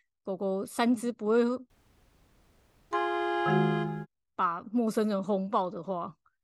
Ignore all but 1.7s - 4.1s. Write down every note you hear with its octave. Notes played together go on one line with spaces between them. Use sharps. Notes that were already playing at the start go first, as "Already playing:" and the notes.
F4 G#4 C6
D#3 G#3 F#4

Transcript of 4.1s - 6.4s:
把陌生人轰爆的话，